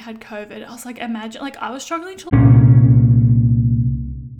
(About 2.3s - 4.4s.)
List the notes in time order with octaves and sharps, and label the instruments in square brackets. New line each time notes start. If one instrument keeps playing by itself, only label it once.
[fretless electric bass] C2 A#2 C#4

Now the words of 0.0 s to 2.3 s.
had COVID, I was like, imagine, like, I was struggling to